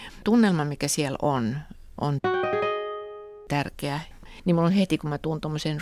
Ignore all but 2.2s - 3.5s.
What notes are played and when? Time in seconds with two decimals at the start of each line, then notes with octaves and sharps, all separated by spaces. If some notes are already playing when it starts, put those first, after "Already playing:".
2.24 F#4
2.34 G5
2.43 D#5
2.53 G#4
2.62 D#5